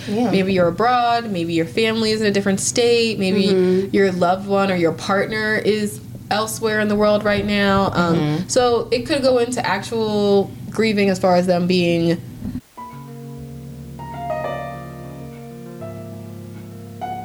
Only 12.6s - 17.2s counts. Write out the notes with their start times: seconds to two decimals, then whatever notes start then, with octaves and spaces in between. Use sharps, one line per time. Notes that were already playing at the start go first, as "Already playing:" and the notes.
12.77 A#3 B5
12.93 C#3
13.08 A#3
13.23 C#3
13.38 D2
13.53 F3
13.68 D2
13.84 F3
13.99 C#3 A#5
14.14 C#3 F5
14.30 A#3 D#5
14.44 C#3 D5
14.60 C#3
14.75 F3
14.90 F3
15.04 C#3
15.20 A#3
15.36 A#3
15.51 F3
15.66 F3
15.80 G#2 E5
15.97 G#2
16.12 G#2
16.26 F3
16.42 F3
16.56 G#2
16.72 A#3
16.87 A#3
17.01 F3 F#5